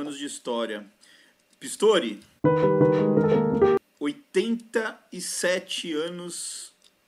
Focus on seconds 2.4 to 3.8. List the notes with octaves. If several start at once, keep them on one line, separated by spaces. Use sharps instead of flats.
D#3 B4
G3 B4
D#3 B4
G#3
D#3 A#4
A4
A#3 A#4
A#3
G4